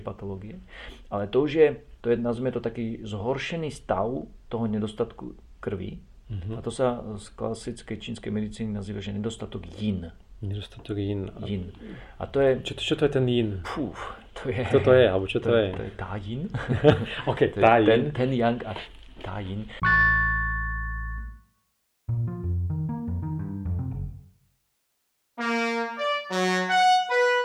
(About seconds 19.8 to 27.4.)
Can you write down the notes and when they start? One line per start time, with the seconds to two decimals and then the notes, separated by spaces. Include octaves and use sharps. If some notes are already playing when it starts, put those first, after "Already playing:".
19.82 A1 C#6 F#6 A6
22.09 A#2
22.27 F3
22.44 F2
22.70 D#3
22.89 A#3
23.08 F2
23.23 D#3
23.39 G2
23.65 F2
23.79 C3
23.91 F#1
25.39 A#3
25.98 D5
26.30 F#3
26.69 F#5
27.10 B4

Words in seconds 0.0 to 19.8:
patológie. Ale to už je, to je, nazvime to taký zhoršený stav toho nedostatku krvi. Mhm. A to sa z klasickej čínskej medicíny nazýva, že nedostatok yin. Nedostatok yin. Yin. A to je, Čo, to- čo to je ten yin? pú, to je... To je, alebo čo to, je? To je tá yin. OK, To je tá ten, yin. ten yang a tá yin.